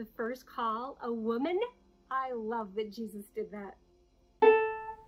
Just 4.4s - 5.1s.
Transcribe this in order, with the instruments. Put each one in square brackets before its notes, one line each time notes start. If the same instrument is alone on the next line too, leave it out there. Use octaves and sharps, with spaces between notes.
[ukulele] A4